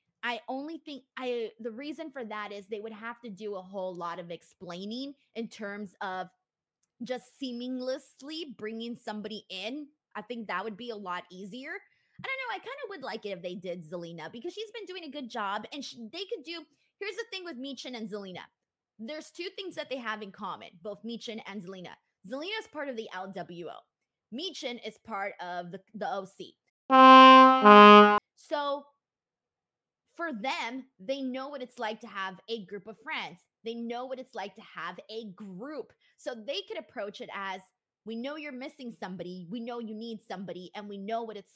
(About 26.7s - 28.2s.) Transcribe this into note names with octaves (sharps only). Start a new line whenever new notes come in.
C4
G#3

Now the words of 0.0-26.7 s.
I only think I the reason for that is they would have to do a whole lot of explaining in terms of just seamlessly bringing somebody in. I think that would be a lot easier. I don't know. I kind of would like it if they did Zelina because she's been doing a good job and she, they could do. Here's the thing with Michin and Zelina there's two things that they have in common, both Michin and Zelina. Zelina is part of the LWO. Michin is part of the, the OC.